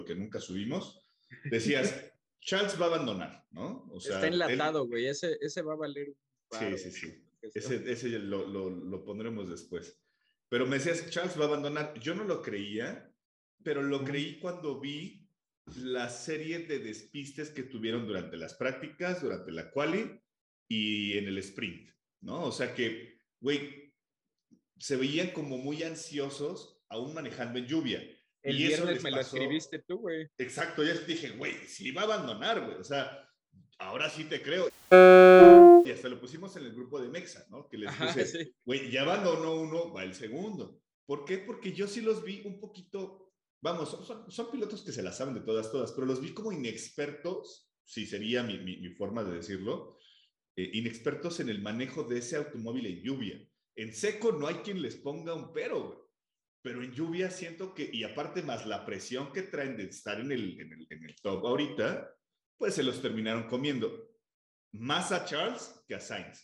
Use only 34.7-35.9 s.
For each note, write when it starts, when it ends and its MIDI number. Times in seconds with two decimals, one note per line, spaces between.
34.92 35.61 54
35.40 35.78 65